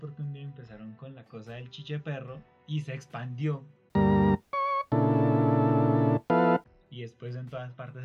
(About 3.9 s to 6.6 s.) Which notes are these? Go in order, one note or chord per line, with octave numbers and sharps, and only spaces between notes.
D2 G2 G3 A#3 A#5
C#5 C#6
A#2 C#3 D4 E4 A4
F3 B3 E4 A4 B4 F5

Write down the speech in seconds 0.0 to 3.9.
por qué un día empezaron con la cosa del chiche perro y se expandió.